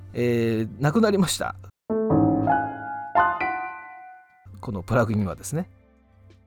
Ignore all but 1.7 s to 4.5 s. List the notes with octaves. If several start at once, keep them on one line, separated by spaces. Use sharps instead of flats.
A3
A1 G#2
F5 G#5 F#6
F5 A5 C6 D#6 F#6
F#5 B6 D7